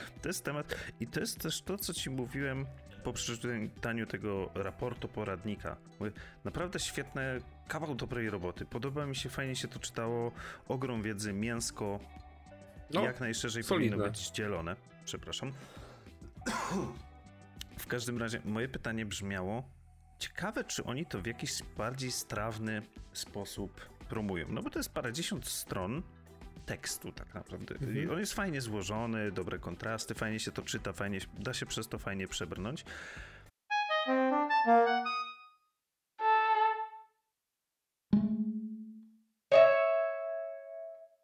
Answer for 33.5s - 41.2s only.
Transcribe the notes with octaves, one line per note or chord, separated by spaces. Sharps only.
G#5
D#5
C4
D4
A5
A#3
F#5
D#6
A4
G#3 A3
C#5 D#5 E5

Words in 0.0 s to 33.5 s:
to jest temat i to jest też to, co ci mówiłem po przeczytaniu tego raportu poradnika. Mówię, naprawdę świetne, kawał dobrej roboty, podoba mi się, fajnie się to czytało, ogrom wiedzy, mięsko, no, jak najszerzej solidne. powinno być dzielone. Przepraszam. W każdym razie moje pytanie brzmiało: ciekawe, czy oni to w jakiś bardziej strawny sposób promują. No bo to jest parędziesiąt stron tekstu tak naprawdę. Mhm. On jest fajnie złożony, dobre kontrasty, fajnie się to czyta, fajnie, da się przez to fajnie przebrnąć.